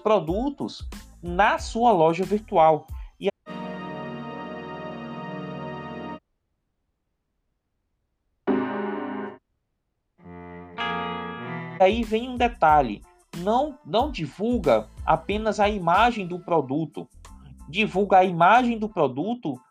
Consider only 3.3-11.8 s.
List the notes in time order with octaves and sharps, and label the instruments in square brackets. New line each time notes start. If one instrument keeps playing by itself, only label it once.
[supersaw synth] E2 D3 F#3 A#3 D#5 A#5
[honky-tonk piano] G#2 C3 C4 D4 F#4 G#4
[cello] F2
[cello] F2 [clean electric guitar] A#3 G#4
[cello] B2 E3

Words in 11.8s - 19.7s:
aí vem um detalhe: não, não divulga apenas a imagem do produto, divulga a imagem do produto